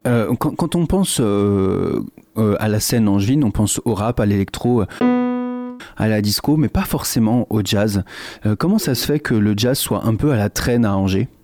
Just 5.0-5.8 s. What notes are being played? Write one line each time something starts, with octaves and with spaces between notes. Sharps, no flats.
B3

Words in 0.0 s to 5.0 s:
quand, on pense à la scène angevine, on pense au rap, à l'électro,